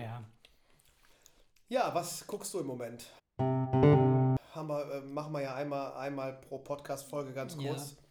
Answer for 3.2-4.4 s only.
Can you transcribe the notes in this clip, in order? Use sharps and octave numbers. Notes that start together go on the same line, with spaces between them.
C3
C3
D3
C3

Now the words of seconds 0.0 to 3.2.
Naja. Ja, was guckst du im Moment?